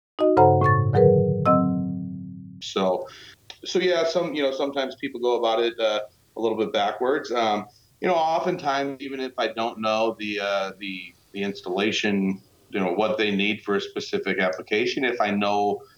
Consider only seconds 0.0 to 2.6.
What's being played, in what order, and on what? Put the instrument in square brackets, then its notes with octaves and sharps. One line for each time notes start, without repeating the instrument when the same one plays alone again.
[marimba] D#4 F#4 D#5
G2 C#3 A4 C5 F#5 A#5
A2 C#3 C#6 A6
D3 D#3 F#3 G#4 A#4 B4
F#3 C4 D#5 E6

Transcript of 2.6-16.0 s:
So so yeah, some you know sometimes people go about it uh, a little bit backwards. Um, you know, oftentimes even if I don't know the uh, the the installation, you know what they need for a specific application, if I know